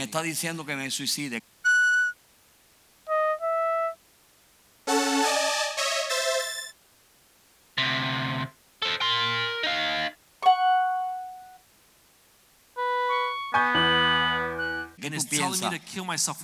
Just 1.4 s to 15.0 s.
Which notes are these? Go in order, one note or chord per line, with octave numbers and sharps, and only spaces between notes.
F#6
D#5
E5
C#4 A4 F#5 A5
D5 D#5 G#5 A5
C#5 D#5 E5
C5 E5 A6
A6
D2 C3
A4 C5
A#4 C6
D#4 F5
F#5 C#6
B4
C#6
B3 G#5 C#6 G6
E2 F#7
F#6